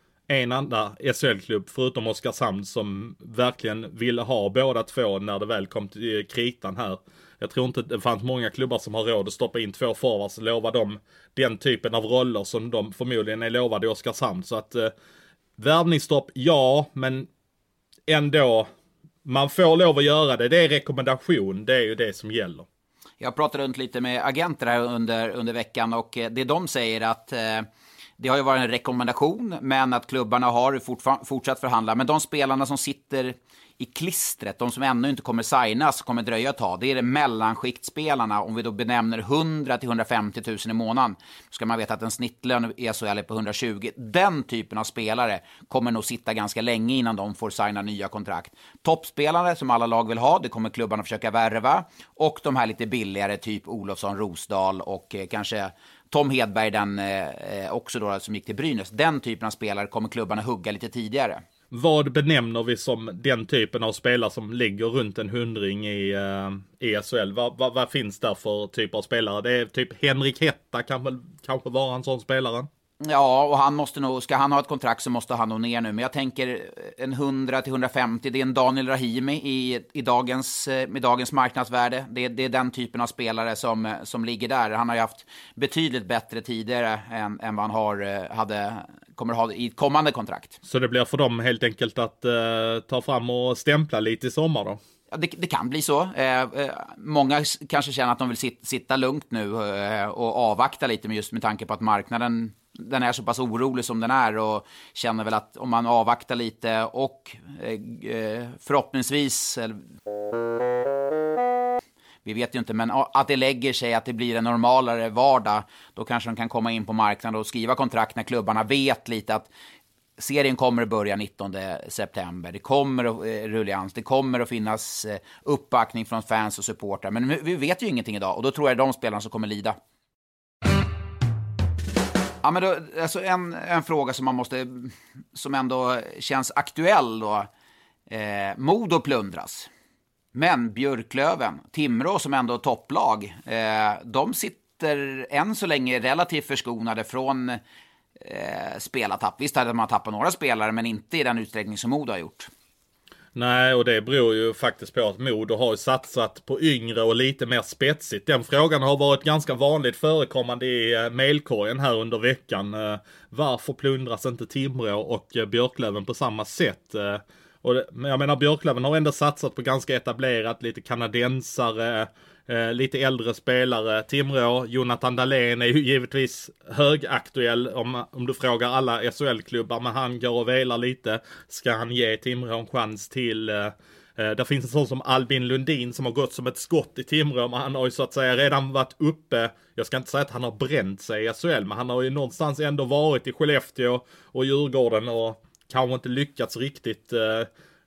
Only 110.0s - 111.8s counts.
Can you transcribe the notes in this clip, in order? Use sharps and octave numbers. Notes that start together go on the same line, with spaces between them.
G#2
A#2
B2
C#3
D#3
B3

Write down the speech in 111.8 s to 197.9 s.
vi vet ju inte, men att det lägger sig, att det blir en normalare vardag, då kanske de kan komma in på marknaden och skriva kontrakt när klubbarna vet lite att serien kommer att börja 19 september. Det kommer att eh, rullians, det kommer att finnas eh, uppbackning från fans och supportrar. Men vi vet ju ingenting idag och då tror jag det är de spelarna som kommer lida. Ja, men då, alltså en, en fråga som man måste, som ändå känns aktuell då. Eh, Modo plundras. Men Björklöven, Timrå som ändå är topplag, eh, de sitter än så länge relativt förskonade från eh, spelartapp. Visst hade man tappat några spelare, men inte i den utsträckning som Modo har gjort. Nej, och det beror ju faktiskt på att Modo har satsat på yngre och lite mer spetsigt. Den frågan har varit ganska vanligt förekommande i eh, mailkorgen här under veckan. Eh, varför plundras inte Timrå och eh, Björklöven på samma sätt? Och det, jag menar Björklöven har ändå satsat på ganska etablerat, lite kanadensare, Eh, lite äldre spelare, Timrå, Jonathan Dahlén är ju givetvis högaktuell om, om du frågar alla SHL-klubbar, men han går och velar lite. Ska han ge Timrå en chans till eh, eh, där finns en sån som Albin Lundin som har gått som ett skott i Timrå, men han har ju så att säga redan varit uppe. Jag ska inte säga att han har bränt sig i SHL, men han har ju någonstans ändå varit i Skellefteå och Djurgården och kanske inte lyckats riktigt eh,